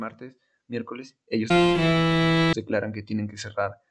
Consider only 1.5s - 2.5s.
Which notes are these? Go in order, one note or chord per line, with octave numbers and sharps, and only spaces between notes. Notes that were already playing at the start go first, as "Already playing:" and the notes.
Already playing: F3 F4
E3 E4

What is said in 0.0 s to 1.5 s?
martes, miércoles, ellos